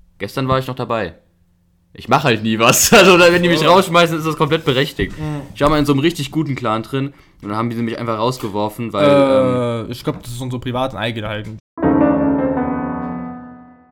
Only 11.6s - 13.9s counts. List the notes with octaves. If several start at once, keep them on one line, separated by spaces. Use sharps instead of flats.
E4
F1 D#2 C#3 F3 A3 D#4
D4
C#4
C4
B3